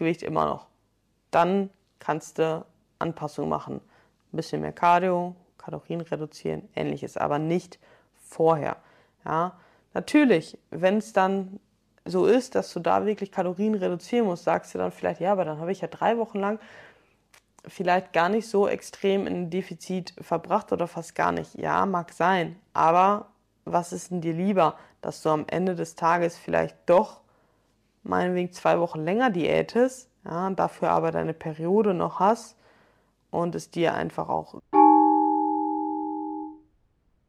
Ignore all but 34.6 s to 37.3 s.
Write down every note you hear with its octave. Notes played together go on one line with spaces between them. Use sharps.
D#4 G4 G#5 A5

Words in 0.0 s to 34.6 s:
Gewicht immer noch, dann kannst du Anpassungen machen ein bisschen mehr Cardio, Kalorien reduzieren, ähnliches, aber nicht vorher. Ja, natürlich, wenn es dann so ist, dass du da wirklich Kalorien reduzieren musst, sagst du dann vielleicht, ja, aber dann habe ich ja drei Wochen lang vielleicht gar nicht so extrem in Defizit verbracht oder fast gar nicht. Ja, mag sein, aber was ist denn dir lieber, dass du am Ende des Tages vielleicht doch meinetwegen zwei Wochen länger diätest, ja, dafür aber deine Periode noch hast und es dir einfach auch